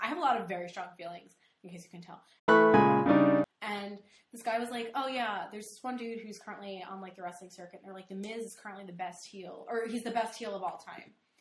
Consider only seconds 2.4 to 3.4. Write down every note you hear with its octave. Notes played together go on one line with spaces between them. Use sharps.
E3 A3 B5 C#6 F#6
A#2 C#3 G#3 G#5 B5
C#3 G3 D4 D#4